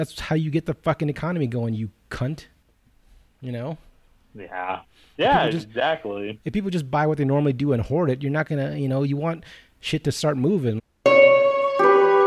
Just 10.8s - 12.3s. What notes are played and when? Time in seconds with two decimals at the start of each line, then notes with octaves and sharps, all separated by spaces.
11.06 C#5
11.79 G4 B4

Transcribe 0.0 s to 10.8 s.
That's how you get the fucking economy going, you cunt. You know, Yeah, yeah, People just- exactly. if people just buy what they normally do and hoard it, you're not gonna, you know, you want shit to start moving.